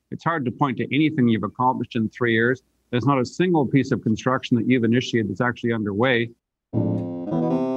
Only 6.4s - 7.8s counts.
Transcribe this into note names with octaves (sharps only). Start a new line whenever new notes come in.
F2 A2 F3 G#3 D4 F4
G#2
A2 E3 B3 E4
B2
C3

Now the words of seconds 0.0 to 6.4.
It's hard to point to anything you've accomplished in three years. There's not a single piece of construction that you've initiated that's actually underway.